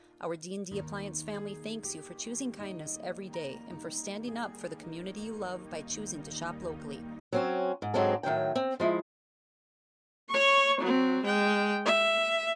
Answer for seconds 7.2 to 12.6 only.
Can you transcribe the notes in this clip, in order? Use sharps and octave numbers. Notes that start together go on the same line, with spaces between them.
F#3 C4 C#4
G#2
G#2 D3 F#3 G#3 C4 A4
A2 D#3 F#3 G5
C4
F3 G#3 E4
C#5 C#6
F#3 C4
G#3 G5
E5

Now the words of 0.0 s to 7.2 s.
Our D&D Appliance family thanks you for choosing kindness every day and for standing up for the community you love by choosing to shop locally.